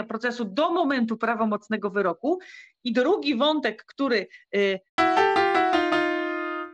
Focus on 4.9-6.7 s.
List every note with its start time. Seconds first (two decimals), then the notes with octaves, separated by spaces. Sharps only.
4.98 E4 F#4
5.17 G4 A4
5.36 F4 G4
5.54 E4 F#4
5.73 D#4 F4
5.92 D#4 F4